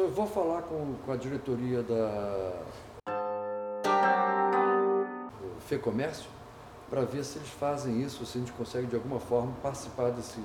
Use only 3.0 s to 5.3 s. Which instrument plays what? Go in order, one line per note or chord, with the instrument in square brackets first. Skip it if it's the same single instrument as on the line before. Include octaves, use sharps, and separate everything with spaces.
[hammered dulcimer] G#2 A5
[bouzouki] G3 G4 A#4 [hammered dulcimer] D4 G5
[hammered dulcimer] F#3 C4
B3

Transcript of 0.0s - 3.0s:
Eu vou falar com, com a diretoria da